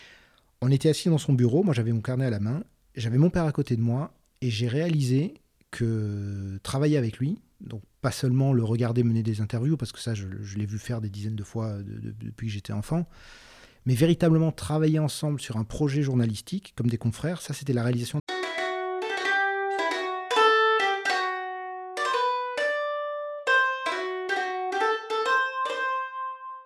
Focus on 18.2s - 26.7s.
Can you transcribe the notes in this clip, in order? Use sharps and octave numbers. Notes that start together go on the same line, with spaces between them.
F#4
E4
F#4
A4
G4
F#4
G4
E4
F#4
B4
A4
G4
G4
F#4
D5
C5
B4
D5
C5
E4
F#4
G4
F#4
G4
A4
A4
C5
D5
C5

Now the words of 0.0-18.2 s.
On était assis dans son bureau, moi j'avais mon carnet à la main, j'avais mon père à côté de moi, et j'ai réalisé que travailler avec lui, donc pas seulement le regarder mener des interviews, parce que ça je, l'ai vu faire des dizaines de fois depuis que j'étais enfant, mais véritablement travailler ensemble sur un projet journalistique comme des confrères, ça c'était la réalisation